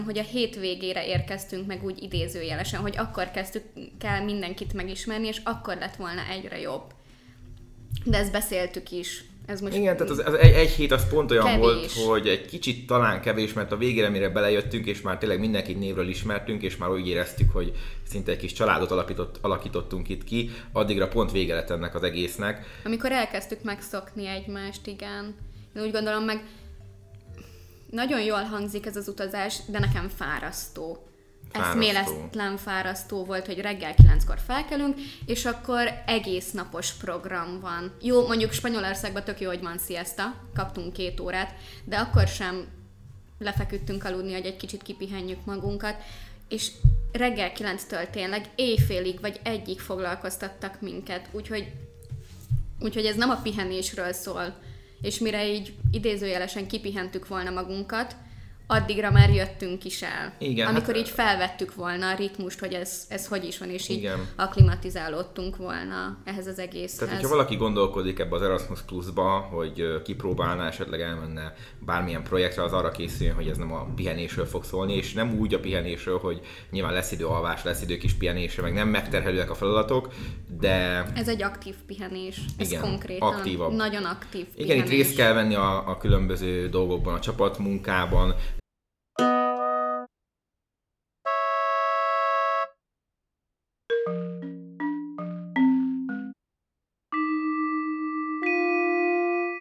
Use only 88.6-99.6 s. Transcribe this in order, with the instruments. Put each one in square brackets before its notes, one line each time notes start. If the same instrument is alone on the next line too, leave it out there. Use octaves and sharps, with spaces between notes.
[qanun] B3 [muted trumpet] D#5
[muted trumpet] D#5
[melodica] C#5 E5
[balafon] A#4
F3
C#4
D4
F3
C4
G#3
[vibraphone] D#4 [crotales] D6 B6
[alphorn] F4 [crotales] B6 D#7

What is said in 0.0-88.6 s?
hogy a hétvégére érkeztünk meg úgy idézőjelesen, hogy akkor kezdtük kell mindenkit megismerni, és akkor lett volna egyre jobb. De ezt beszéltük is. Ez most Igen, tehát az, az egy, egy hét az pont olyan kevés. volt, hogy egy kicsit talán kevés, mert a végére, mire belejöttünk, és már tényleg mindenkit névről ismertünk, és már úgy éreztük, hogy szinte egy kis családot alapított, alakítottunk itt ki, addigra pont vége lett ennek az egésznek. Amikor elkezdtük megszokni egymást, igen. Én úgy gondolom meg nagyon jól hangzik ez az utazás, de nekem fárasztó. Eszméletlen fárasztó volt, hogy reggel kilenckor felkelünk, és akkor egész napos program van. Jó, mondjuk Spanyolországban tök jó, hogy van siesta, kaptunk két órát, de akkor sem lefeküdtünk aludni, hogy egy kicsit kipihenjük magunkat, és reggel 9-től tényleg éjfélig vagy egyik foglalkoztattak minket, úgyhogy, úgyhogy ez nem a pihenésről szól, és mire így idézőjelesen kipihentük volna magunkat, addigra már jöttünk is el. Igen, Amikor hát, így felvettük volna a ritmust, hogy ez, ez hogy is van, és így igen. aklimatizálódtunk volna ehhez az egészhez. Tehát, hogyha valaki gondolkodik ebbe az Erasmus Plus-ba, hogy kipróbálná, esetleg elmenne bármilyen projektre, az arra készüljön, hogy ez nem a pihenésről fog szólni, és nem úgy a pihenésről, hogy nyilván lesz idő alvás, lesz idő kis pihenésre, meg nem megterhelőek a feladatok, de... Ez egy aktív pihenés. Ez igen, konkrétan aktívabb. nagyon aktív pihenés. Igen, itt részt kell venni a, a különböző dolgokban, a csapatmunkában,